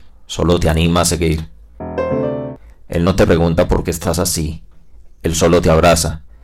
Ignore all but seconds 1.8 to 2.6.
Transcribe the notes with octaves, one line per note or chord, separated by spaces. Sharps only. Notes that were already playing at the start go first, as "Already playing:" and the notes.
Already playing: E1
C5
D2 C3 A3 C4
D5